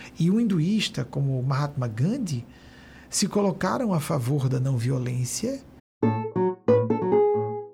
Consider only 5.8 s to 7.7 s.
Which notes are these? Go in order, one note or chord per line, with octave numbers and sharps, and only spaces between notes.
A2 A4
F#3
A2 B4
A4
F#3
G#4
A2